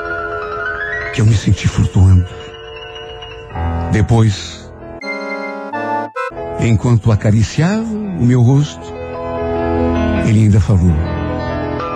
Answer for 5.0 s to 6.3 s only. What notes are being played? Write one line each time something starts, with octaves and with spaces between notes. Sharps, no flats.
G3 G#3 C#4 C7
A2 A#3 D4 A5
B4 C5 E6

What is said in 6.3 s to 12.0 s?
enquanto acariciava o meu rosto, ele ainda falou: